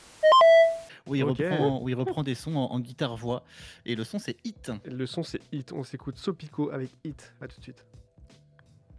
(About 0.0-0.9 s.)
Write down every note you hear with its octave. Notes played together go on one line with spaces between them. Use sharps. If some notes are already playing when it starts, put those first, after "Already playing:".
D#5
C6
E5